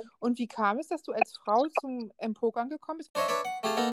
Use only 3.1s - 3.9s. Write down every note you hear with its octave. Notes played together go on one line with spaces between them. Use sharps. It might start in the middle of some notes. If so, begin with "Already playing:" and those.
D4 C5 C#5 D#5 E5
D4 B4 C#5 D5 E5
F#5
A3 G4 G#4 F5 A5
A#3 B3 D#4 A4 A#4